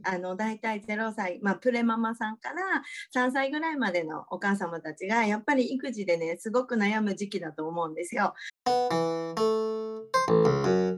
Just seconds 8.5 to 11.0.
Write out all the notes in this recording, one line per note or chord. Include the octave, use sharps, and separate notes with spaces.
B3
E3
A3
C5
A1
C#2
F#2